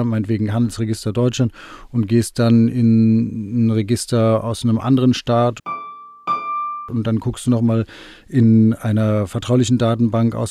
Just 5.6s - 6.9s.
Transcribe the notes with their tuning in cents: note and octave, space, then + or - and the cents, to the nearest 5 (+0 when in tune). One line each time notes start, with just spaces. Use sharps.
D6 -5
D6 +15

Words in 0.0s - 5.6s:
meinetwegen Handelsregister Deutschland und gehst dann in ein Register aus einem anderen Staat